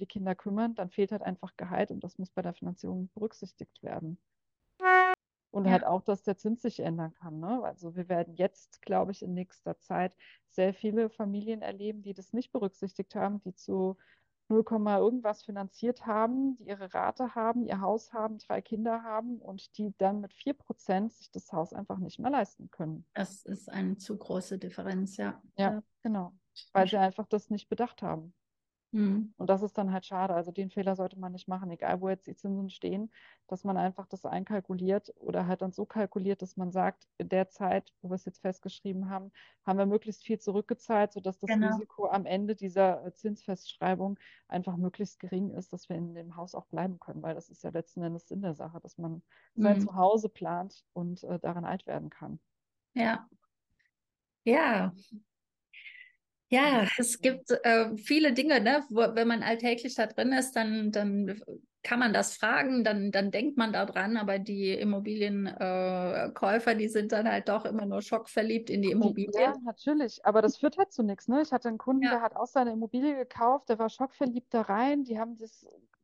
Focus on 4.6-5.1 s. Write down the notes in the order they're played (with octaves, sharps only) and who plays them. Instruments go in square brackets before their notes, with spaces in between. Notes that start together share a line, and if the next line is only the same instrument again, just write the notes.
[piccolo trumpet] F#4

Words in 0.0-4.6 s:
die Kinder kümmern, dann fehlt halt einfach Gehalt und das muss bei der Finanzierung berücksichtigt werden.